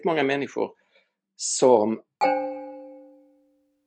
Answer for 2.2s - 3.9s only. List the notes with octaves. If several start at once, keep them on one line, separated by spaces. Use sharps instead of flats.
D4 C5 G5 G#5